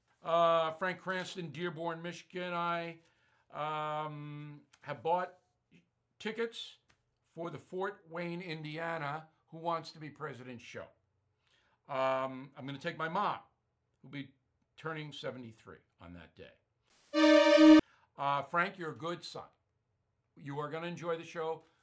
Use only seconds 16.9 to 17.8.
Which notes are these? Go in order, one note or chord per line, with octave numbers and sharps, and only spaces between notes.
D#4 D5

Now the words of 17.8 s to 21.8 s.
Uh, Frank, you're a good son. You are going to enjoy the show.